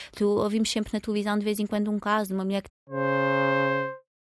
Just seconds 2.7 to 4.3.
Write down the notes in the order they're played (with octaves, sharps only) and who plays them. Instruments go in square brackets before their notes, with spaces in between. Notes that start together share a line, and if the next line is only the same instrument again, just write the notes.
[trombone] C#3 [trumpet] C5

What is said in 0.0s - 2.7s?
Tu ouvimos sempre na televisão de vez em quando um caso de uma mulher que